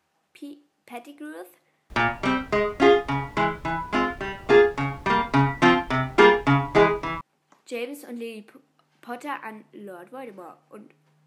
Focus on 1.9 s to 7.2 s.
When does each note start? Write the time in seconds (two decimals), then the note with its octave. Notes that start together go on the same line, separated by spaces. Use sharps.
1.96 A#2
2.23 G3 C4
2.52 G#3
2.80 C#4 F4 G#4
3.08 C#3
3.37 E3 G#3
3.65 E3
3.93 G#3 C4 F4
4.21 G3
4.49 A#3 F4 G#4
4.78 C#3
5.06 G3 A#3
5.34 C#3
5.62 F3 C4 F4
5.90 C3
6.18 G3 A#3 F4 G#4
6.47 C#3
6.75 E3 G#3 E4 G#4
7.03 E3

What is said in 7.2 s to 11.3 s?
James und Lily Potter an Lord Voldemort und